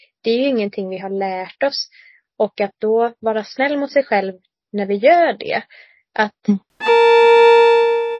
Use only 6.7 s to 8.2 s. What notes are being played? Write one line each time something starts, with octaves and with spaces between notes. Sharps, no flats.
A#4 A5